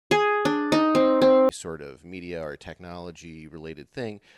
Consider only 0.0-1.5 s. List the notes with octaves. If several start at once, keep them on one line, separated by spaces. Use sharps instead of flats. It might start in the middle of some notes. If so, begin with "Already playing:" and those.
G#4
D4
D#4
C4
C4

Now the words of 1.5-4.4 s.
sort of media or technology related thing,